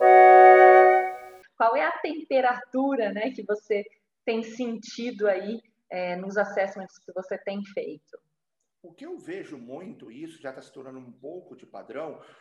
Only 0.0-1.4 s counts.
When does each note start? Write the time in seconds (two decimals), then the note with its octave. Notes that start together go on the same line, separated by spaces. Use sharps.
0.01 B3 F#4 C#5 D#5 F#5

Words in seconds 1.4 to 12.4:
Qual é a temperatura, né, que você tem sentido aí é, nos assessments que você tem feito? O que eu vejo muito, e isso já está se tornando um pouco de padrão,